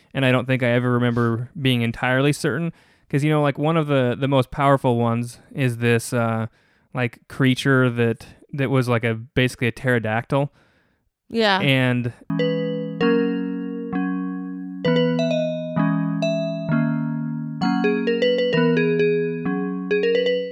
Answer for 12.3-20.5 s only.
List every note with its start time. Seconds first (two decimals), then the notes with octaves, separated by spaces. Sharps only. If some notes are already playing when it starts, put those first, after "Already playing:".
Already playing: E3 G#3 C#4
12.39 B4
13.01 F#3 A#3 C#4 A#4
13.93 F#3 C#4
14.85 E3 B3 B4
14.96 B4
15.19 E5
15.31 D#5
15.76 E3 G#3 C#4
16.22 E5
16.69 D#3 A#3 C#4
17.61 F#3 A#3 C#4 F#5
17.84 G#4
18.07 A#4
18.22 B4
18.38 B4
18.53 E3 B3 A#4
18.77 G#4
18.99 G#4
19.45 F#3 C#4
19.91 G#4
20.03 A#4
20.15 B4
20.26 B4